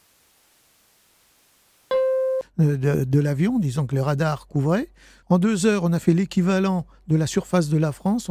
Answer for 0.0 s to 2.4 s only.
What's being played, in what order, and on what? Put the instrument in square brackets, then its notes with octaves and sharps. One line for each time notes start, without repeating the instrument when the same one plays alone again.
[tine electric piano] C5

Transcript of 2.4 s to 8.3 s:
euh, de, l'avion, disons que le radar couvrait. En deux heures, on a fait l'équivalent de la surface de la France.